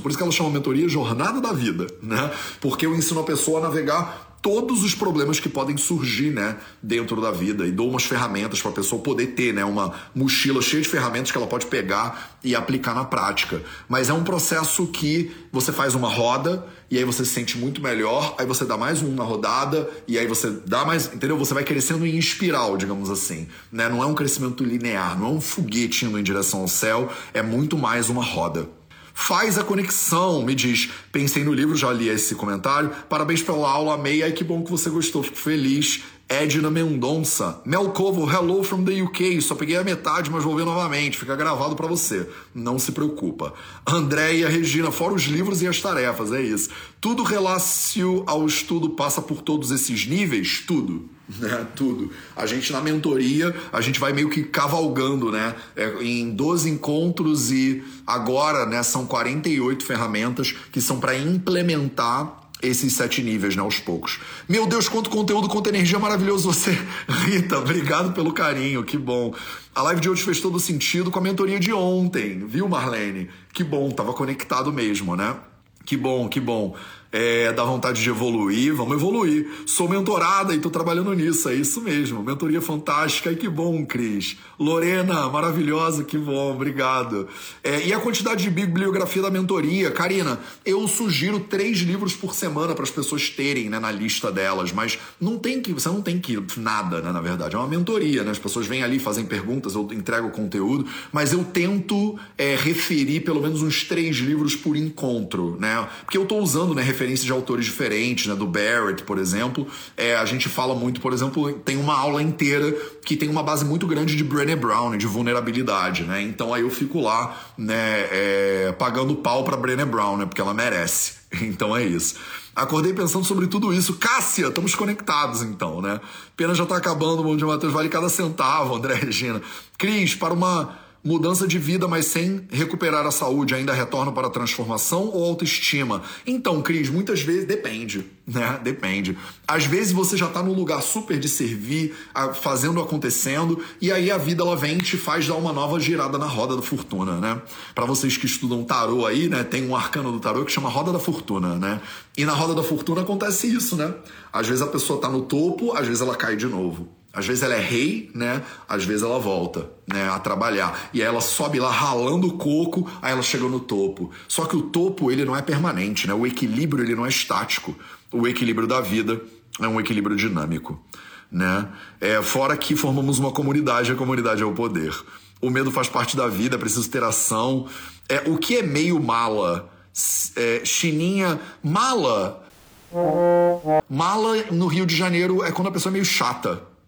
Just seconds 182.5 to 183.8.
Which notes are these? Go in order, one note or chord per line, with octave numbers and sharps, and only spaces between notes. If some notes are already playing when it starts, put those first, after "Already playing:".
F3
D#3
F3
D#3